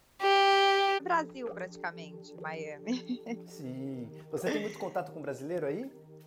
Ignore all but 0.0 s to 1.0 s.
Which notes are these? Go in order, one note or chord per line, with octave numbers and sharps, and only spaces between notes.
G4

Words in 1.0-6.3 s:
Brasil praticamente, Miami. Sim. Você tem muito contato com brasileiro aí?